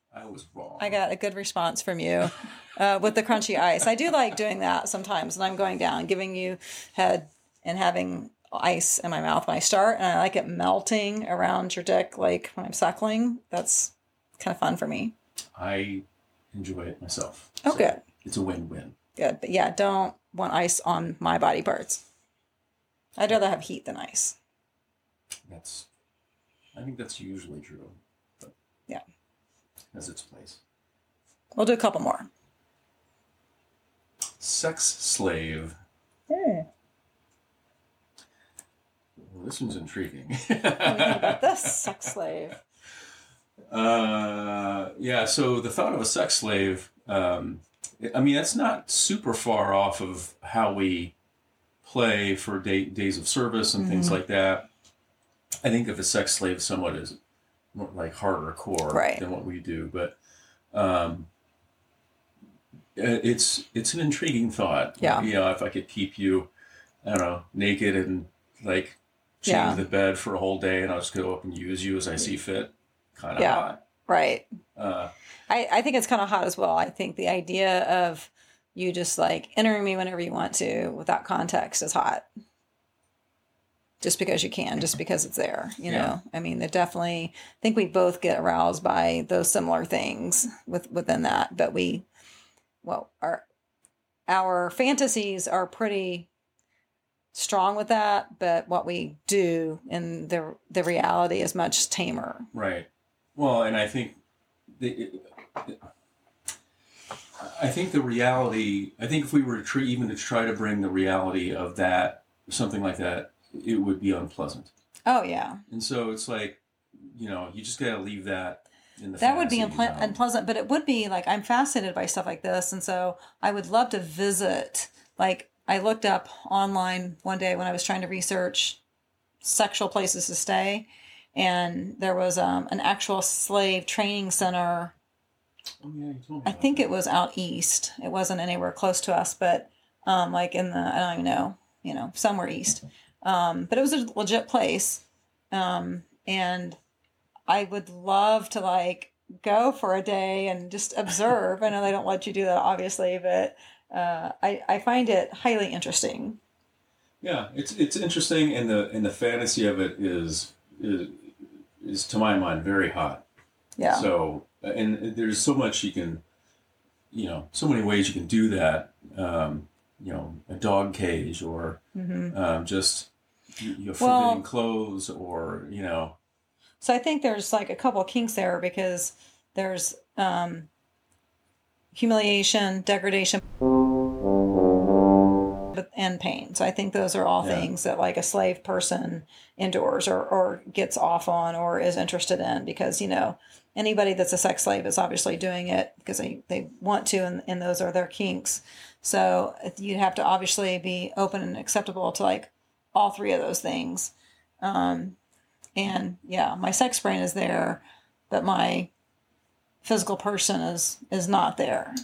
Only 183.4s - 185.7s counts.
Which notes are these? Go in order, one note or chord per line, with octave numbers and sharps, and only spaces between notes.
C3
G2
F#2
G2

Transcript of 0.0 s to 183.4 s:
I was wrong. I got a good response from you uh, with the crunchy ice. I do like doing that sometimes when I'm going down, giving you head and having ice in my mouth when I start, and I like it melting around your dick, like when I'm suckling. That's kind of fun for me. I enjoy it myself. Oh, good, It's a win-win. good. But yeah, don't want ice on my body parts. I'd rather have heat than ice. That's. I think that's usually true. But Yeah. has its place. We'll do a couple more. Sex slave. Hmm. Well, this one's intriguing. What do you think about this sex slave? uh, yeah, so the thought of a sex slave, um, I mean, that's not super far off of how we play for day, days of service and Mm-hmm. things like that. I think of a sex slave somewhat as more like harder core Right. than what we do, but um, it's it's an intriguing thought. Yeah. you know, if I could keep you, I don't know, naked and like chained Yeah. the bed for a whole day, and I'll just go up and use you as I see fit. Kind of Yeah. hot. Right. Uh, I, I think it's kind of hot as well. I think the idea of you just like entering me whenever you want to without context is hot. Just because you can, just because it's there, you Yeah. know. I mean, they definitely I think we both get aroused by those similar things with within that, but we well, our our fantasies are pretty strong with that, but what we do in the the reality is much tamer. Right. Well, and I think the, I think the reality. I think if we were to try, even to try to bring the reality of that something like that, it would be unpleasant. Oh yeah. And so it's like, you know, you just got to leave that in the. That would be unple- unpleasant, but it would be like I'm fascinated by stuff like this, and so I would love to visit. Like I looked up online one day when I was trying to research sexual places to stay, and there was um, an actual slave training center. Oh, yeah, you told me I think that. it was out east. It wasn't anywhere close to us, but um, like in the I don't even know, you know, somewhere east. Um, but it was a legit place, um, and I would love to like go for a day and just observe. I know they don't let you do that, obviously, but uh, I I find it highly interesting. Yeah, it's it's interesting, and the and the fantasy of it is is, is to my mind very hot. Yeah, So, and there's so much you can, you know, so many ways you can do that. Um, you know, a dog cage or um, just you know, Mm-hmm. Well- clothes or, you know, So I think there's like a couple of kinks there because there's um, humiliation, degradation,